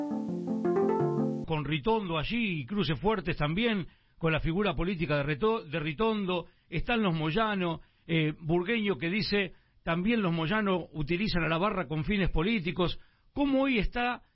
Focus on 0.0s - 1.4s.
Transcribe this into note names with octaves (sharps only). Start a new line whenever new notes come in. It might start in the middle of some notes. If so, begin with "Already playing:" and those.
Already playing: D4
A3 C4
F3
A3 C4
F3 F4
G4
A3 C4
A4
D3 F4
A3 C4